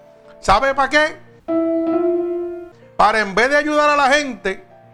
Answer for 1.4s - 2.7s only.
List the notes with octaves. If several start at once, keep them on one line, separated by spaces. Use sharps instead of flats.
E4
E4
F4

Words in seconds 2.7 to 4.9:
Para en vez de ayudar a la gente,